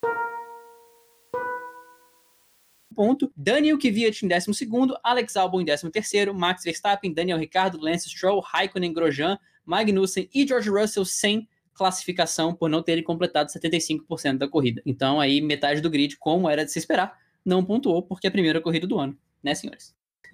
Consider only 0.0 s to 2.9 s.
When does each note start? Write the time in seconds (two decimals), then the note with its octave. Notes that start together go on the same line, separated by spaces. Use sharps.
0.03 A#4
1.34 B4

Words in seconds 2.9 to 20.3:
ponto. Daniel Kvyat em 12 Alex Albon em 13 Max Verstappen, Daniel Ricciardo, Lance Stroll, Raikkonen, Grosjean, Magnussen e George Russell sem classificação por não terem completado 75% da corrida. Então aí metade do grid, como era de se esperar, não pontuou porque é a primeira corrida do ano, né, senhores?